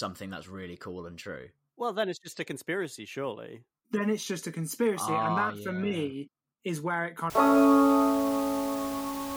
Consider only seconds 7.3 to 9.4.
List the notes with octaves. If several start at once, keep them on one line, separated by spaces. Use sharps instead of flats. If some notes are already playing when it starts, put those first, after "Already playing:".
A3 C#4 D#6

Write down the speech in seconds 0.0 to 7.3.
something that's really cool and true. well, then it's just a conspiracy, surely. Then it's just a conspiracy. and Ah, that for me is where it kind